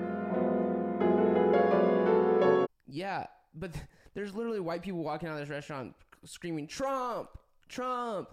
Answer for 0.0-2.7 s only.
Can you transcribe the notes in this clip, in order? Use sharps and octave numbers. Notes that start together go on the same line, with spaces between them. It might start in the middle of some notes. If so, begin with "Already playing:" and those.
Already playing: F#2 F3 G#3 B3 F4
F#2 F3 G#3 B3
F#2 F3 G#3 B3 F4 G#4
F#4 A4
G#4 B4
C#5 F5
F#2 F3 G#3 B3 B4 D5
F#4 A4
C#3 F#3 B3 A4 C#5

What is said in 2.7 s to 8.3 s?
yeah, but th- there's literally white people walking out of this restaurant screaming "Trump, Trump."